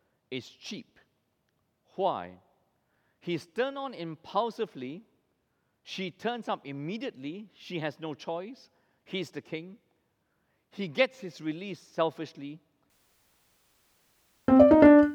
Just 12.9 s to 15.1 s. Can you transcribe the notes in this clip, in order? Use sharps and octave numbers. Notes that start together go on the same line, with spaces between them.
C4
D5
D#4
D4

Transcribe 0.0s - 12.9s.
it's cheap. Why? He's turned on impulsively. She turns up immediately. She has no choice. He's the king. He gets his release selfishly.